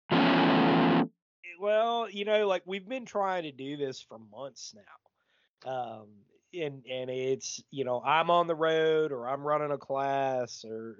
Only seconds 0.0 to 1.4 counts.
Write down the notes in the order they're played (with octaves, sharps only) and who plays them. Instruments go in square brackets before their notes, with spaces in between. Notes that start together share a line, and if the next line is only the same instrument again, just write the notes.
[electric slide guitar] E3 F3 A3 B3 C#4